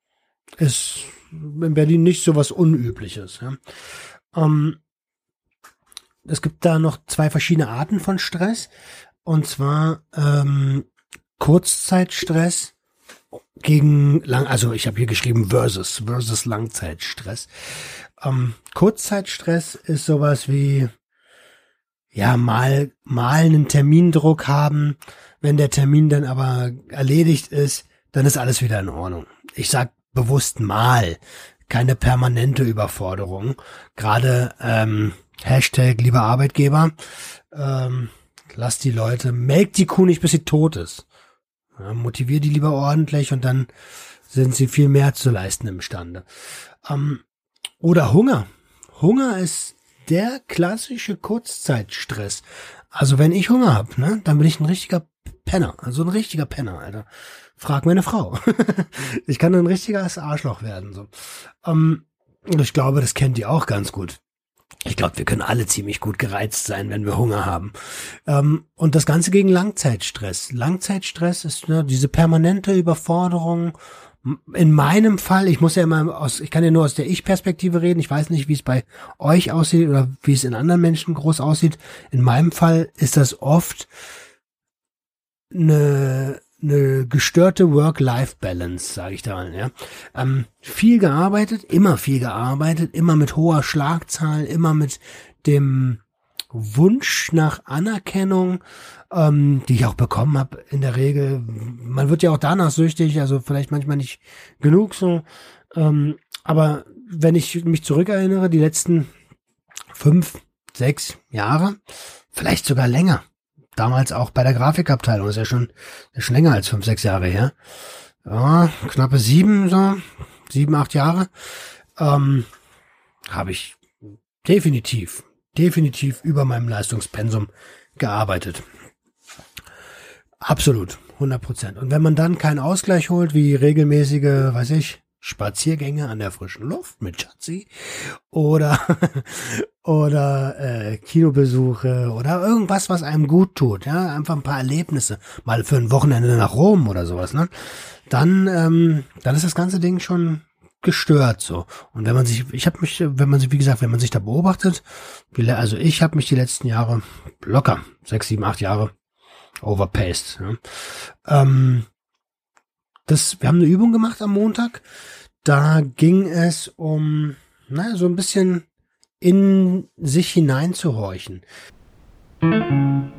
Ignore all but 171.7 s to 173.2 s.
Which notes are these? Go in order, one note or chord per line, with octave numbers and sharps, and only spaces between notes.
E3
A3
F4
C#3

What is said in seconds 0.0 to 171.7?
ist in Berlin nicht so was Unübliches. Ja. Ähm, es gibt da noch zwei verschiedene Arten von Stress. Und zwar ähm, Kurzzeitstress gegen lang, also ich habe hier geschrieben versus versus Langzeitstress. Ähm, Kurzzeitstress ist sowas wie ja mal mal einen Termindruck haben, wenn der Termin dann aber erledigt ist, dann ist alles wieder in Ordnung. Ich sag bewusst mal, keine permanente Überforderung. Gerade ähm, Hashtag lieber Arbeitgeber, ähm, lass die Leute, melk die Kuh nicht, bis sie tot ist. Ja, motivier die lieber ordentlich und dann sind sie viel mehr zu leisten imstande. Ähm, oder Hunger. Hunger ist der klassische Kurzzeitstress. Also wenn ich Hunger hab, ne, dann bin ich ein richtiger Penner, also ein richtiger Penner, Alter. Frag meine Frau. ich kann ein richtiges Arschloch werden. So. Ähm, ich glaube, das kennt ihr auch ganz gut. Ich glaube, wir können alle ziemlich gut gereizt sein, wenn wir Hunger haben. Ähm, und das Ganze gegen Langzeitstress. Langzeitstress ist ne, diese permanente Überforderung. In meinem Fall, ich muss ja immer aus, ich kann ja nur aus der Ich-Perspektive reden. Ich weiß nicht, wie es bei euch aussieht oder wie es in anderen Menschen groß aussieht. In meinem Fall ist das oft eine eine gestörte Work-Life-Balance, sage ich da. Ja. Ähm, viel gearbeitet, immer viel gearbeitet, immer mit hoher Schlagzahl, immer mit dem Wunsch nach Anerkennung, ähm, die ich auch bekommen habe in der Regel. Man wird ja auch danach süchtig, also vielleicht manchmal nicht genug so. Ähm, aber wenn ich mich zurückerinnere, die letzten fünf, sechs Jahre, vielleicht sogar länger, damals auch bei der Grafikabteilung, ist ja schon, ist schon länger als fünf, sechs Jahre her. Ja, knappe sieben, so, sieben, acht Jahre, ähm, habe ich definitiv, definitiv über meinem Leistungspensum gearbeitet. Absolut, 100 Prozent. Und wenn man dann keinen Ausgleich holt, wie regelmäßige, weiß ich, Spaziergänge an der frischen Luft mit Schatzi oder oder äh, Kinobesuche oder irgendwas, was einem gut tut, ja, einfach ein paar Erlebnisse, mal für ein Wochenende nach Rom oder sowas, ne? Dann ähm, dann ist das ganze Ding schon gestört so. Und wenn man sich, ich habe mich, wenn man sich, wie gesagt, wenn man sich da beobachtet, also ich habe mich die letzten Jahre locker sechs, sieben, acht Jahre overpaced. Ja. Ähm, das, wir haben eine Übung gemacht am Montag. Da ging es um, naja, so ein bisschen in sich hineinzuhorchen.